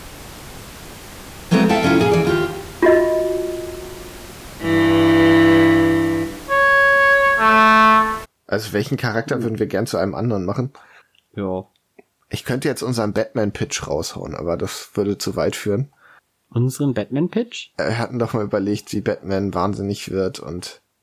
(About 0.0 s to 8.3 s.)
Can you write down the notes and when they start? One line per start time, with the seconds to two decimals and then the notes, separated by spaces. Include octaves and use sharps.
1.51 F#3 G#3 A3 B3 C4
1.69 A4 E5 F5 G5 A5
1.83 C3 C#4 E4 F4
2.00 A#2 G#4 F5
2.11 E3 D5
2.25 D#2 F4 G4
2.82 F4 F#4 D#5
4.62 G2 E3
6.50 C#5
7.39 A3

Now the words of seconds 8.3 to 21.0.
Also welchen Charakter würden wir gern zu einem anderen machen? Ja. Ich könnte jetzt unseren Batman-Pitch raushauen, aber das würde zu weit führen. Unseren Batman-Pitch? Wir hatten doch mal überlegt, wie Batman wahnsinnig wird und